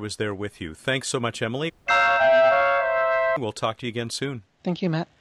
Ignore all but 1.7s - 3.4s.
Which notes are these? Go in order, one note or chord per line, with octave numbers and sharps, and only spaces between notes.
C#5 F5 A#5 E6 G6 C7 E7
E5 G5
C#5 F5
C5 E5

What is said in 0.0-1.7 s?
was there with you. Thanks so much, Emily.